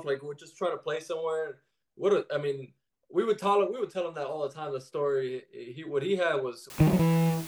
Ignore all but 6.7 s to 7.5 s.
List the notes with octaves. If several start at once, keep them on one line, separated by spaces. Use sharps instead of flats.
D#3
G3
F#3
E3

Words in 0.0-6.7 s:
like we're just trying to play somewhere. What a, I mean, we would tell him, we would tell him that all the time. The story he what he had was